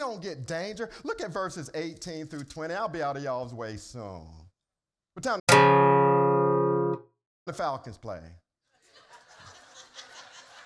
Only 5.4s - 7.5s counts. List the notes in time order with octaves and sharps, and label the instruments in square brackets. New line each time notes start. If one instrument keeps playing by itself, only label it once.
[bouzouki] C#3 F3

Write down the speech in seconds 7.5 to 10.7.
the Falcons play?